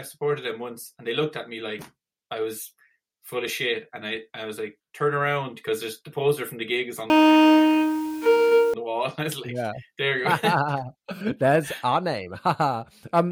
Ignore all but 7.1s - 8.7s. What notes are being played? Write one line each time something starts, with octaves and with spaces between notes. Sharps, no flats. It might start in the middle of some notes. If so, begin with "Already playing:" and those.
Already playing: D#4
A#4